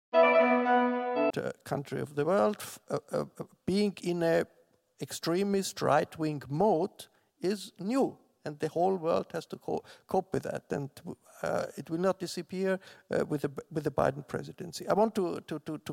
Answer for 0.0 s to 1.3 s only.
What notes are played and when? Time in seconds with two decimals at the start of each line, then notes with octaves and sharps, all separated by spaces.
0.12 B3 E5
0.22 D5
0.32 E5
0.37 B3
0.63 B3 F#5
0.89 B3
1.14 D3 E5